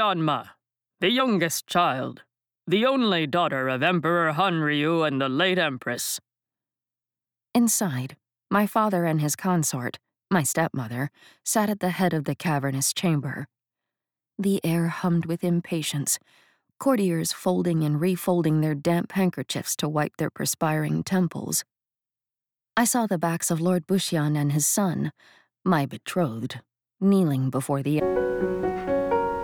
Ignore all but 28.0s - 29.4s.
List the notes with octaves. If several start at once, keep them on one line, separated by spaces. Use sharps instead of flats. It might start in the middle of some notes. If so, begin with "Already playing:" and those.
Already playing: F#3 C#4 F#4
B4
F#3
F#4
C#4
A#4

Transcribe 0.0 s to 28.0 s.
Onma, the youngest child the only daughter of Emperor Hanriyu and the late Empress. Inside, my father and his consort, my stepmother, sat at the head of the cavernous chamber. The air hummed with impatience, courtiers folding and refolding their damp handkerchiefs to wipe their perspiring temples. I saw the backs of Lord Bushian and his son, my betrothed, kneeling before the